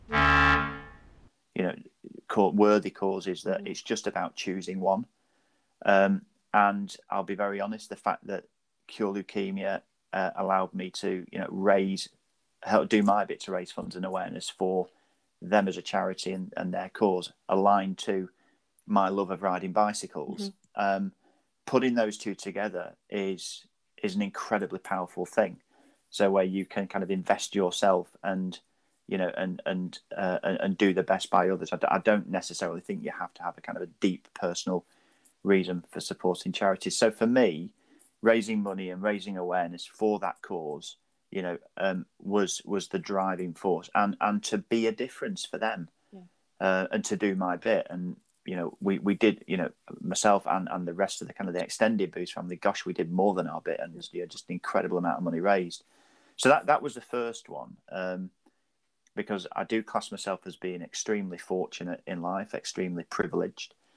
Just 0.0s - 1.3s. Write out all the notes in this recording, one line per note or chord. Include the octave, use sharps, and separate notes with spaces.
D2 D3 A3 C#4